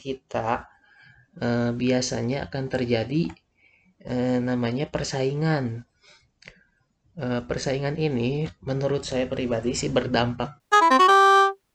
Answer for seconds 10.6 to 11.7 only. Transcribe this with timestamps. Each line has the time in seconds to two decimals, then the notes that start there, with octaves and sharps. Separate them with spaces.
10.72 G#4
10.81 E4
10.90 C4
10.99 F#4
11.08 G4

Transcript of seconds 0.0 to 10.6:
kita, uh, biasanya akan terjadi uh, namanya persaingan. Uh, persaingan ini menurut saya pribadi sih berdampak